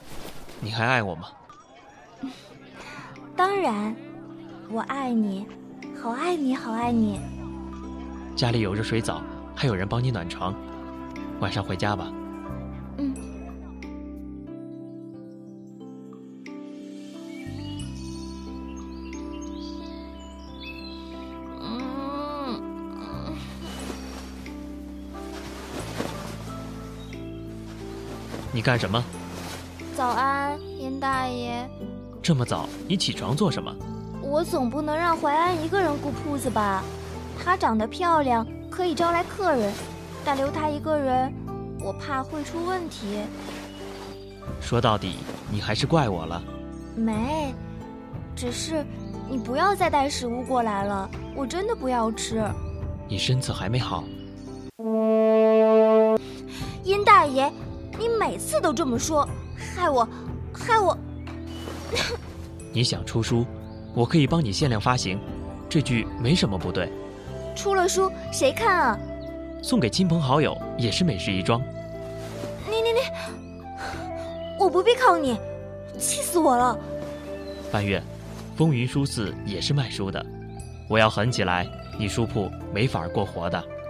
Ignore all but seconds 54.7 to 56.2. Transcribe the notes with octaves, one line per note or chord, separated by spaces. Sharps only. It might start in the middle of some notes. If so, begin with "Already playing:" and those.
A3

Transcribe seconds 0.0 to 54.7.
你还爱我吗？当然，我爱你，好爱你，好爱你。家里有热水澡，还有人帮你暖床，晚上回家吧。你干什么？早安，殷大爷。这么早，你起床做什么？我总不能让淮安一个人顾铺子吧？她长得漂亮，可以招来客人，但留她一个人，我怕会出问题。说到底，你还是怪我了。没，只是你不要再带食物过来了，我真的不要吃。你身子还没好。